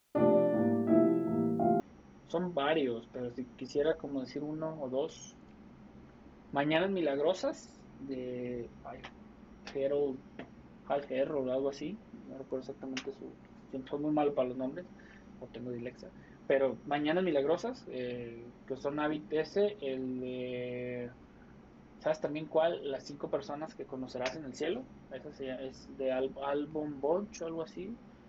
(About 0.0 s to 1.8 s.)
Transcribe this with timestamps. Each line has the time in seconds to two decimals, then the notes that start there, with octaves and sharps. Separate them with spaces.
0.15 C3 F3 A3 D4 D5
0.51 A2 G3 A#3
0.87 C3 F3 A3 E4 E5
1.23 A2 E3 G3 A#3
1.59 C3 E3 A3 F4 F5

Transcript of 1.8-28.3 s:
son varios, pero si quisiera como decir uno o dos. Mañanas Milagrosas de ay, Harold, Hal o algo así. No recuerdo exactamente su, soy muy malo para los nombres, o tengo dilexia. Pero Mañanas Milagrosas, eh, que son Habit ese, el de. ¿Sabes también cuál? Las cinco personas que conocerás en el cielo. Esa es de Album Bunch o algo así.